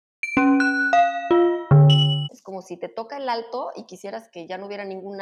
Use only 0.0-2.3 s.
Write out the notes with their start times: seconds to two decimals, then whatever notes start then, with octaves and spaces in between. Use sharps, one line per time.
0.23 D7
0.37 C#4
0.60 F#6
0.93 F5
1.31 F4
1.71 D3
1.90 F#7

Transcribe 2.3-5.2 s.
Es como si te toca el alto y quisieras que ya no hubiera ningún